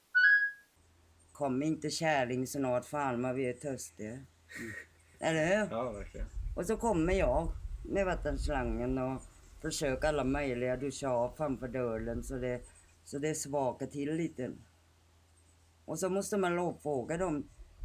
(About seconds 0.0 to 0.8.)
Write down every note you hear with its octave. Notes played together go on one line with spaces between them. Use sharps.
F#6
G#6